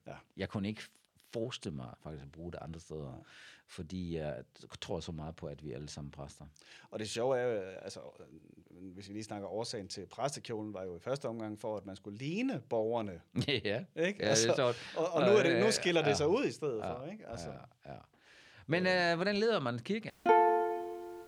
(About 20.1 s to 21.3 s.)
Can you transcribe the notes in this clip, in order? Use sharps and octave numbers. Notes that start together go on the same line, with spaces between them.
F4 A4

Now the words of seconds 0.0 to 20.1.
Ja. Jeg kunne ikke forestille mig faktisk at bruge det andre steder, fordi jeg tror så meget på, at vi er alle sammen præster. og det sjove er jo, altså, hvis vi lige snakker årsagen til præstekjolen, var jo i første omgang for, at man skulle ligne borgerne. ja, Ikke? Ja, det er altså, sjovt. og, og nu, er det, nu skiller det Ja. sig ud i stedet for. Ikke? Altså, Ja, ja. Men øh, hvordan leder man kirken?